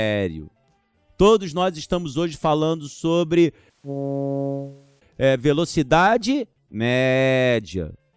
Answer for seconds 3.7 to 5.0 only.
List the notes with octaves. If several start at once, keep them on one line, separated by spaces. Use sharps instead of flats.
C#3